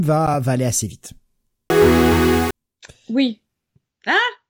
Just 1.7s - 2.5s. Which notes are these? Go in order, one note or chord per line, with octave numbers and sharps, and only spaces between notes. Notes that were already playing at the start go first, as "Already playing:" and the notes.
Already playing: E3 F#4 G#4
E2
E2